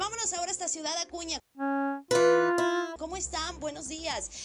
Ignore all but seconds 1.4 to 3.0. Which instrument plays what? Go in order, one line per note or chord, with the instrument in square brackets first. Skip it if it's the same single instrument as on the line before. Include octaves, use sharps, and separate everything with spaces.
[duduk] C#4
[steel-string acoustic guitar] E3 B4 [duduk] F4
[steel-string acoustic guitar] E4